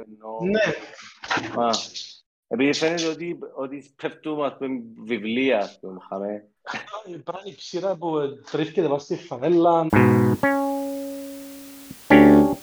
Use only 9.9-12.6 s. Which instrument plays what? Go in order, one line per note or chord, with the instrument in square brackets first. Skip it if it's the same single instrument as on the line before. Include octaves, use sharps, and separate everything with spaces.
[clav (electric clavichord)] G#2 B2
C#4
[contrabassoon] D2 [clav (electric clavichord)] C#4 D4 G4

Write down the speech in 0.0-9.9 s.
Εννοώ. Ναι, Α, επειδή φαίνεται ότι, ότι πέφτουμε ας πούμε, βιβλία, ας πούμε, χαμέ. πράγει η ψήρα που ε, τρίφκεται πάνω στη φανέλα,